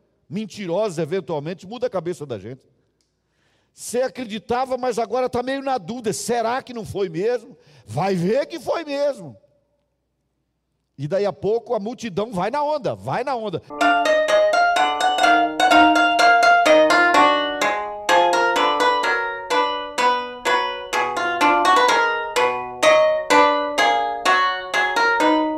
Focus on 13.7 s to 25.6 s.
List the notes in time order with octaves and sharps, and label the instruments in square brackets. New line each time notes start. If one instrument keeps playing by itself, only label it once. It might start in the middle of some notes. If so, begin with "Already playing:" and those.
Already playing: [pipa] D3
D4 F5
D#5
G#3 D#5
F5
D3 F#5
F#5
F#5
D#3 F5
F#5
D#4 F5
F5
A#3 F5
F5
D#3 D#5
F4
D4 F#4
G#3
F3 G#4
A#4
D3 B4
B4
F#3 A#4
D4 B4
B3 B4
F#3 B4
B2 G#4
F4
D4 F4
F#4
B4
G#3 A#4
B2 B4
F#3 D#5
D4 B4
A#3 G#4
F#3 F#4
F#3 G#4
A#4
D#4 B4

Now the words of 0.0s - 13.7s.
mentirosas eventualmente, muda a cabeça da gente. Você acreditava, mas agora está meio na dúvida: será que não foi mesmo? Vai ver que foi mesmo. E daí a pouco a multidão vai na onda, vai na onda.